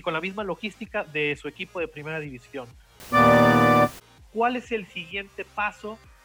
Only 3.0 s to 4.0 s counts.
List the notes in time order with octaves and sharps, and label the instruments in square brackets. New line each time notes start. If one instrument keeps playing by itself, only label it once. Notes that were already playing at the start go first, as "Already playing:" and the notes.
[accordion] D#2 A#2 B3 D5 D6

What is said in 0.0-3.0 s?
con la misma logística de su equipo de primera división.